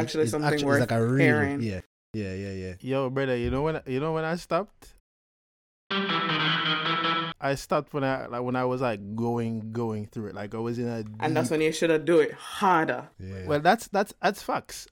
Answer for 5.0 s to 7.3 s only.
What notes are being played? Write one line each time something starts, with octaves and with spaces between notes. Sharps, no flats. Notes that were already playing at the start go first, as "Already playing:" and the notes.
G3
E3
D#3
D#3
E3
D#3
E3
E3